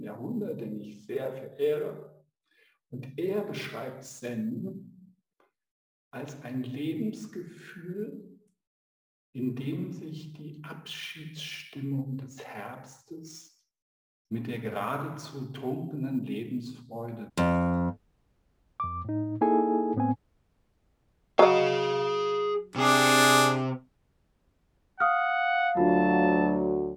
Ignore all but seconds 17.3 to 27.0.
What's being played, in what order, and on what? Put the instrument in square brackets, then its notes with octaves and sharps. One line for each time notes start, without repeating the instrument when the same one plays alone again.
[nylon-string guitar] F2
[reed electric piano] F2 D6
A2 D#4
A#3 D#4 E4 G#4 A4 G#5
A2 B3 C4 G#5
[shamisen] F#3 D#5 [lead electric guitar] G#4 F5
[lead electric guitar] C3 C4 [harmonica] D4 G#4
[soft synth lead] F5 [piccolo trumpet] F#5 [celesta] D#6 F6
[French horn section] D2 F#3 [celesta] D4 F4 [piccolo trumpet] A5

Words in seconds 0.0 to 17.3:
Jahrhundert, den ich sehr verehre. Und er beschreibt Zen als ein Lebensgefühl, in dem sich die Abschiedsstimmung des Herbstes mit der geradezu trunkenen Lebensfreude